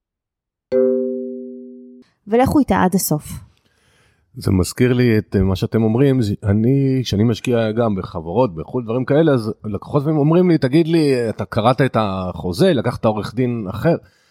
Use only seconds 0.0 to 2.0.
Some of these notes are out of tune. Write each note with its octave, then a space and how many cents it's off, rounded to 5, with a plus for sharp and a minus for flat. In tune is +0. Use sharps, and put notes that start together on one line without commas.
B3 +0 G4 +0 C5 -30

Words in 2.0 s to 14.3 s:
ולכו איתה עד הסוף. זה מזכיר לי את אה, מה שאתם אומרים, אני, כשאני משקיע גם בחברות, בחו"ל, דברים כאלה, אז לקוחות אומרים לי, תגיד לי, אתה קראת את החוזה, לקחת עורך דין אחר?